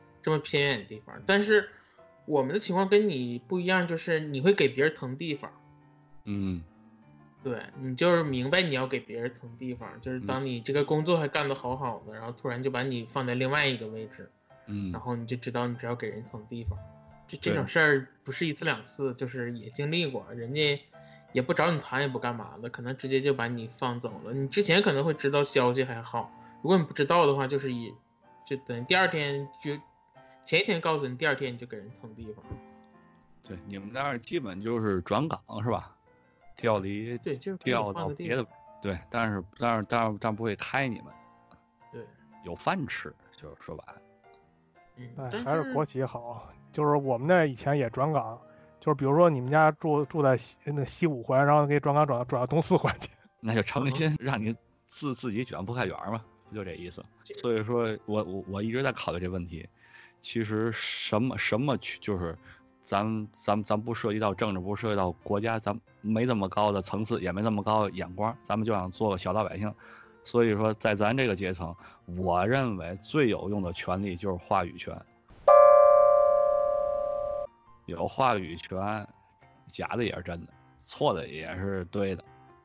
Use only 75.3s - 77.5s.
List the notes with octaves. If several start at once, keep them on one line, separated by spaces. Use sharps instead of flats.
C#5 D5 F5 G5 C6 D6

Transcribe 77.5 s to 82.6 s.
有话语权，假的也是真的，错的也是对的。